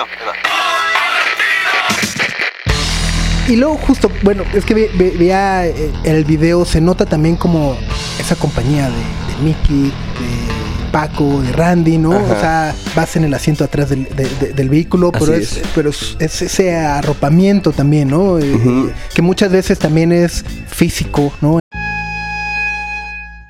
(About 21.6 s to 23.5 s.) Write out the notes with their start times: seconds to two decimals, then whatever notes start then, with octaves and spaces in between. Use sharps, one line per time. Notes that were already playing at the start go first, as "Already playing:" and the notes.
21.74 A1 G#5